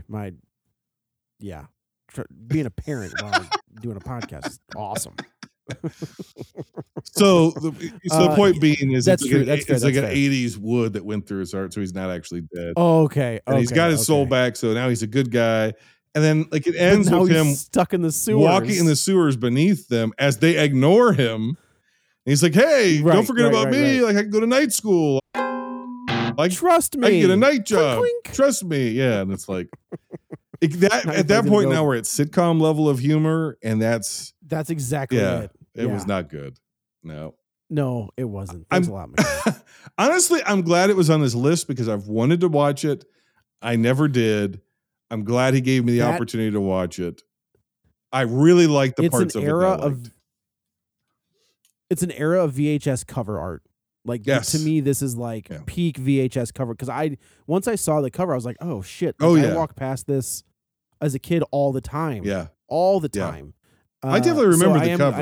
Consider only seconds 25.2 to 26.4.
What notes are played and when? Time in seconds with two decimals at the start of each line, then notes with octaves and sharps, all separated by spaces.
25.35 G3 B3 G#4 C5
26.09 C#2 A#2 G4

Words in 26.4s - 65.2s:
I Trust me. I can get a night job. Clink, clink. Trust me. Yeah. And it's like it, that at that point now we're at sitcom level of humor, and that's That's exactly yeah, it. it was not good. No. No, it wasn't. Thanks I'm- a lot. Honestly, I'm glad it was on his list because I've wanted to watch it. I never did. I'm glad he gave me the That- opportunity to watch it. I really like the it's parts an of era it. of it's an era of VHS cover art. Like Yes. to me, this is like Yeah. peak VHS cover because I once I saw the cover, I was like, oh shit! Oh, yeah. I walked past this as a kid all the time. yeah. all the Yeah. time. I Uh, definitely so remember I the am- cover.